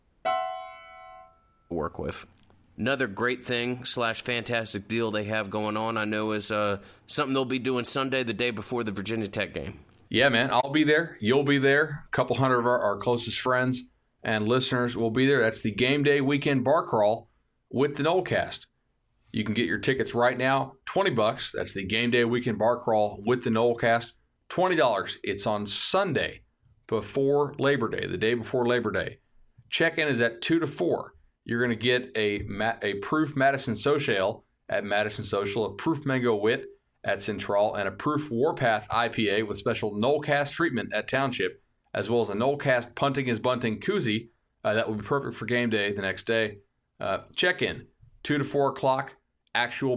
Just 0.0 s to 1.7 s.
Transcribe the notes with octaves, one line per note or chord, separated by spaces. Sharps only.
E5 F#5 C6 E6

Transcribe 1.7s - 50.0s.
work with. Another great thing slash fantastic deal they have going on, I know, is uh, something they'll be doing Sunday, the day before the Virginia Tech game. Yeah, man, I'll be there. You'll be there. A couple hundred of our, our closest friends and listeners will be there. That's the game day weekend bar crawl with the Nolecast. You can get your tickets right now, twenty bucks. That's the game day weekend bar crawl with the Nolecast. $20. It's on Sunday before Labor Day, the day before Labor Day. Check in is at 2 to 4. You're going to get a, a proof Madison Social at Madison Social, a proof Mango Wit at Central, and a proof Warpath IPA with special Nolecast treatment at Township, as well as a Nolecast Punting is Bunting koozie uh, that will be perfect for game day the next day. Uh, check in 2 to 4 o'clock, actual